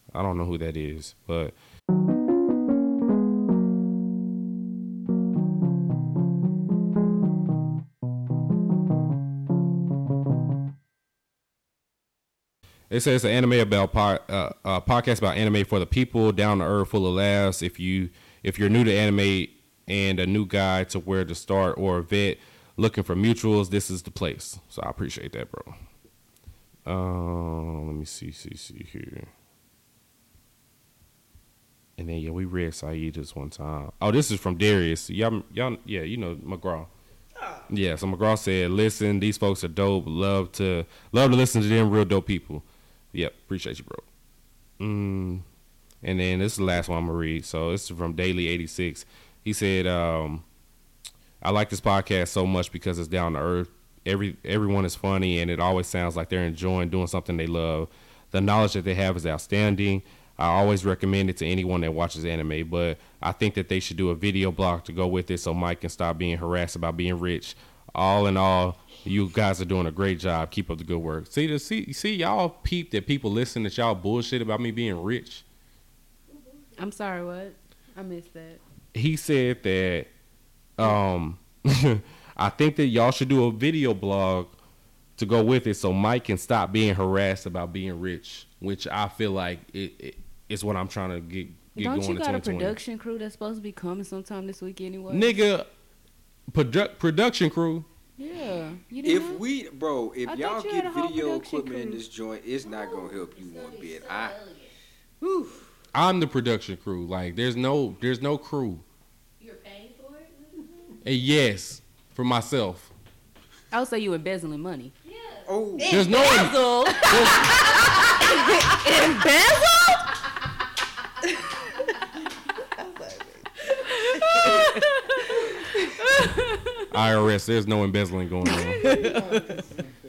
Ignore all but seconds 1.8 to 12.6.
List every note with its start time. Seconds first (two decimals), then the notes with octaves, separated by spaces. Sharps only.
1.89 D#3 F#3
2.08 B3 D#4
2.28 C#4 F4
2.49 B3 D#4
2.68 A#3 C#4
3.02 A#3
3.09 G#3 B3
3.49 F#3 A#3
5.09 F#3 A#3
5.36 D#3 F#3
5.62 C#3 F3
5.89 B2 D#3
6.16 C#3 F3
6.43 D#3 F#3
6.69 F3 G#3
6.96 F3 G#3
7.23 D#3 F#3
7.49 B2 D#3
8.02 B2
8.30 B2 D#3
8.50 F3 G#3
8.69 D#3 F#3
8.90 B2 D#3
9.10 C#3
9.50 C#3 F3
9.90 C#3
10.06 B2
10.10 C#3
10.26 C#3
10.30 B2 D#3
10.50 C#3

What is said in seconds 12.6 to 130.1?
it says an anime about po- uh, a podcast about anime for the people, down to earth, full of laughs. If you if you're new to anime and a new guy to where to start or a vet looking for mutuals, this is the place. So I appreciate that, bro. Um, let me see, see, see here. And then yeah, we read Saeed this one time. Oh, this is from Darius. Y'all, y'all, yeah, you know McGraw. Yeah, so McGraw said, "Listen, these folks are dope. Love to love to listen to them. Real dope people. Yep, appreciate you, bro. Mm, and then this is the last one I'm gonna read. So this is from Daily eighty six. He said, um, "I like this podcast so much because it's down to earth. Every everyone is funny, and it always sounds like they're enjoying doing something they love. The knowledge that they have is outstanding. I always recommend it to anyone that watches anime, but I think that they should do a video blog to go with it so Mike can stop being harassed about being rich. All in all, you guys are doing a great job. Keep up the good work. See, the, see, see, y'all peep that people listen that y'all bullshit about me being rich. I'm sorry, what? I missed that. He said that, um, I think that y'all should do a video blog to go with it so Mike can stop being harassed about being rich, which I feel like it, it is what I'm trying to get, get Don't going you in got a 2020. production crew that's supposed to be coming sometime this week anyway? Nigga, produ- production crew. Yeah. You If know? we, bro, if I y'all get video production equipment in this joint, it's not gonna help you one bit. I, I'm the production crew. Like, there's no, there's no crew. You're paying for it? And yes, for myself. I would say you embezzling money. Yeah. Oh, There's no. embezzle. embezzle? IRS, there's no embezzling going on.